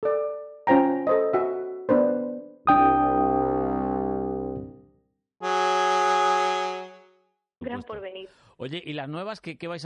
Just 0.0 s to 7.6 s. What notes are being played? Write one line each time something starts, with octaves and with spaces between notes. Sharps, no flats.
A4 D5
C#4 F4 C5 G5 A#5
A4 C5 D#5
F#4 E5
B3 D4 B4 C5
C2 D4 G5 D#6
F#3 G#4